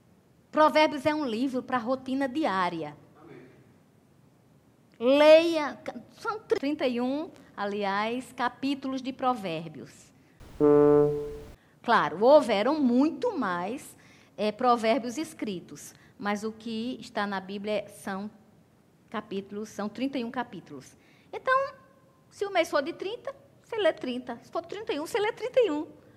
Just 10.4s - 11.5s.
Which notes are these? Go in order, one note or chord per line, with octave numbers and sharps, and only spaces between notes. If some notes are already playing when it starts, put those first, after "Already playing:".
D3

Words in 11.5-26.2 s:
Claro, houveram muito mais é, provérbios escritos, mas o que está na Bíblia são capítulos, são 31 capítulos. Então, se o mês for de 30, você lê 30. Se for 31, você lê 31.